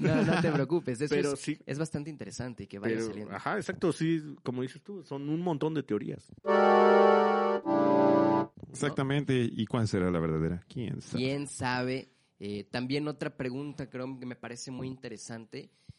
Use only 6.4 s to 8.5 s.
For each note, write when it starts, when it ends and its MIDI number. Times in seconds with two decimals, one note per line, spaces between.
6.47 7.56 56
6.47 7.56 66
6.47 7.56 67
6.47 7.56 69
6.47 7.56 70
6.47 7.56 74
7.65 8.41 45
7.65 8.41 49
7.65 8.41 55
7.65 8.41 62
7.65 8.41 64
7.65 8.41 67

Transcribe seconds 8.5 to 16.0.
Exactamente. ¿Y cuál será la verdadera? ¿Quién sabe? ¿Quién sabe? Eh, también otra pregunta creo que me parece muy interesante